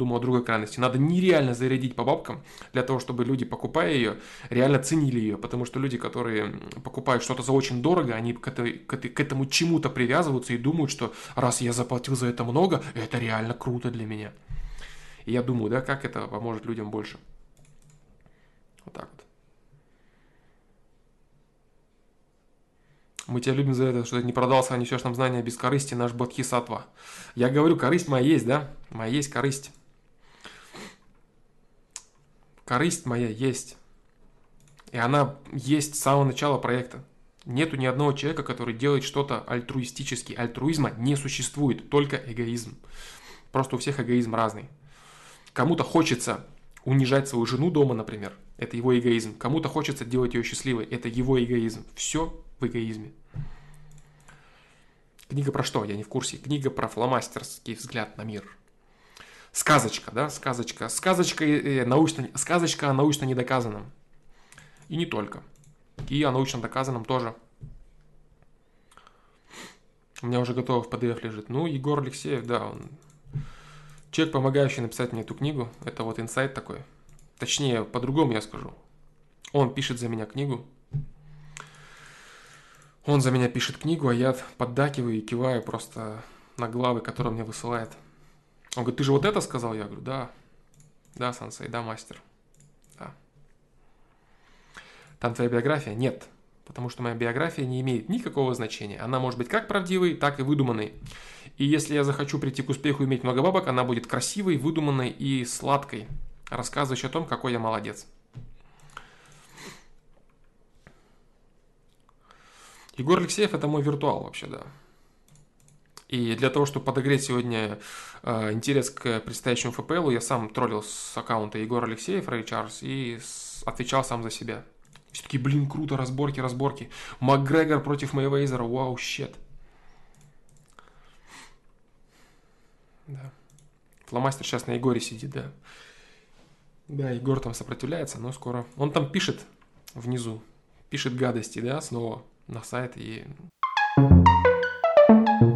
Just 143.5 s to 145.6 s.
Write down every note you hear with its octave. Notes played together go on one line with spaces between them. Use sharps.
C6
G#5
C#3
F2
A#5
B4
F#6
E5
D5
A3
G#5
A#2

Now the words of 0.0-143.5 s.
думаю о другой крайности. Надо нереально зарядить по бабкам, для того, чтобы люди, покупая ее, реально ценили ее. Потому что люди, которые покупают что-то за очень дорого, они к, этой, к, этой, к этому чему-то привязываются и думают, что раз я заплатил за это много, это реально круто для меня. И я думаю, да, как это поможет людям больше. Вот так вот. Мы тебя любим за это, что ты не продался, а несешь нам знания без корысти, наш Бодхисаттва. Я говорю, корысть моя есть, да? Моя есть корысть. Корысть моя есть. И она есть с самого начала проекта. Нету ни одного человека, который делает что-то альтруистически. Альтруизма не существует, только эгоизм. Просто у всех эгоизм разный. Кому-то хочется унижать свою жену дома, например. Это его эгоизм. Кому-то хочется делать ее счастливой. Это его эгоизм. Все в эгоизме. Книга про что? Я не в курсе. Книга про фломастерский взгляд на мир. Сказочка, да, сказочка. Сказочка, э, научно, сказочка о научно недоказанном. И не только. И о научно доказанном тоже. У меня уже готово в PDF лежит. Ну, Егор Алексеев, да, он человек, помогающий написать мне эту книгу. Это вот инсайт такой. Точнее, по-другому я скажу. Он пишет за меня книгу. Он за меня пишет книгу, а я поддакиваю и киваю просто на главы, которые он мне высылает. Он говорит, ты же вот это сказал? Я говорю, да. Да, сансей, да, мастер. Да. Там твоя биография? Нет. Потому что моя биография не имеет никакого значения. Она может быть как правдивой, так и выдуманной. И если я захочу прийти к успеху и иметь много бабок, она будет красивой, выдуманной и сладкой, рассказывающей о том, какой я молодец. Егор Алексеев– это мой виртуал вообще, да. И для того, чтобы подогреть сегодня э, интерес к предстоящему ФПЛу, я сам троллил с аккаунта Егор Алексеев, Рэй Чарльз, и с, отвечал сам за себя. Все таки блин, круто, разборки, разборки. Макгрегор против Мэйвейзера, вау, щет. Да. Фломастер сейчас на Егоре сидит, да. Да, Егор там сопротивляется, но скоро... Он там пишет внизу, пишет гадости, да, снова на сайт и